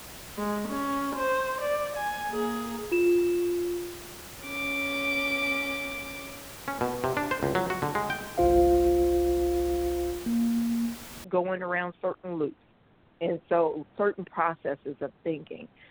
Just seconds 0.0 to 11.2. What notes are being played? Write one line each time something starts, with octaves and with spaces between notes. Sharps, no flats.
G#3
C#4
C5
D5
G#5
A#3 G#4
F4 E7
C#4 D6
C#4
B2
C3
D4
C5
C#2
F#3
F#4
D3
G#3
G5
G1 C2 F4 C5 F5
A#3